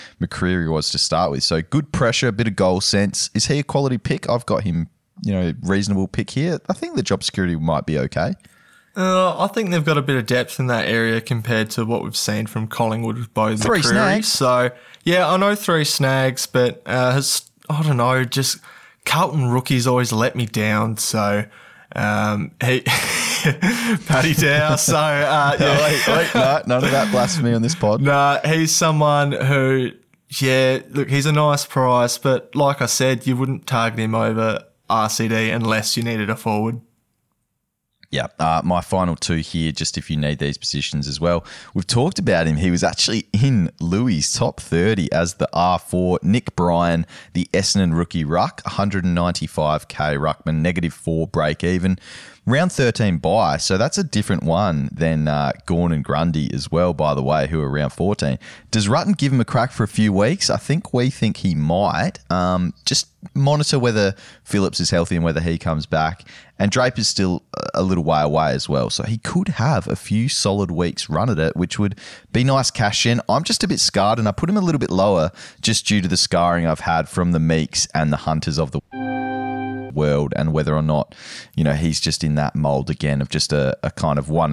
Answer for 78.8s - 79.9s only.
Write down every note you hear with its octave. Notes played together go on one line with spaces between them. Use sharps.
G#2 C3 G5